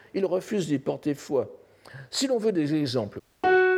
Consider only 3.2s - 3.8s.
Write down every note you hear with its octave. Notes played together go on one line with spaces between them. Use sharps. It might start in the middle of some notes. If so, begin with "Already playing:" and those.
F#4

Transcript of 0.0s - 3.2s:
ils refusent d'y porter foi. Si l'on veut des exemples